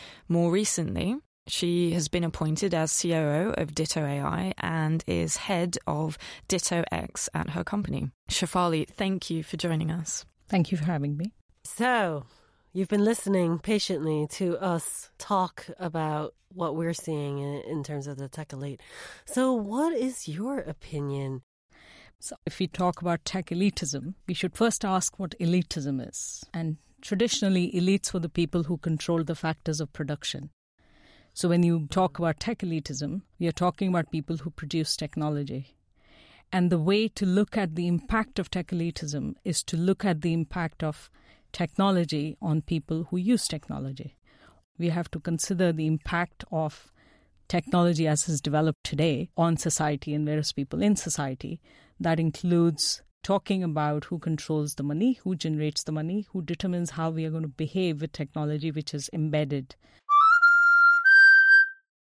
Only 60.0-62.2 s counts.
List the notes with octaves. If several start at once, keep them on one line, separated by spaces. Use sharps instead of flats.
D6
E6
F6
F6
G6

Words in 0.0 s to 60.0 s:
More recently, she has been appointed as COO of Ditto AI and is head of Ditto X at her company. Shafali, thank you for joining us. Thank you for having me. So, you've been listening patiently to us talk about what we're seeing in, in terms of the tech elite. So, what is your opinion? So, if we talk about tech elitism, we should first ask what elitism is. And traditionally, elites were the people who control the factors of production. So when you talk about tech elitism, you're talking about people who produce technology. And the way to look at the impact of tech elitism is to look at the impact of technology on people who use technology. We have to consider the impact of technology as is developed today on society and various people in society. That includes talking about who controls the money, who generates the money, who determines how we are going to behave with technology which is embedded